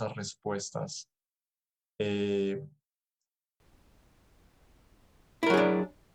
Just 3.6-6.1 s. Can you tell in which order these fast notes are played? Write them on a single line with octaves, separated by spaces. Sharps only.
E4 A#4 F#3 G#4 D4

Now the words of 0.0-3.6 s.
las respuestas, eh,